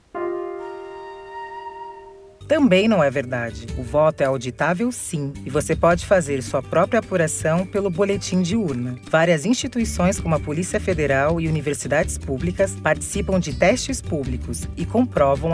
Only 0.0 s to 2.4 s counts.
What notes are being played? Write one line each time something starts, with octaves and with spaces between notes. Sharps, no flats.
F4 G4 D#5 F5
A#5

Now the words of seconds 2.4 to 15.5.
Também não é verdade. O voto é auditável sim, e você pode fazer sua própria apuração pelo boletim de urna. Várias instituições como a Polícia Federal e universidades públicas participam de testes públicos e comprovam